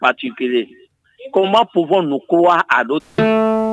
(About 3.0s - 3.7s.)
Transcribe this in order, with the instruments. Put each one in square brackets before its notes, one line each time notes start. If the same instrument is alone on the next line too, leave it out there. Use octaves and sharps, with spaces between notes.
[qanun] A3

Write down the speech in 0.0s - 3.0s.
particulier. Comment pouvons-nous croire à nos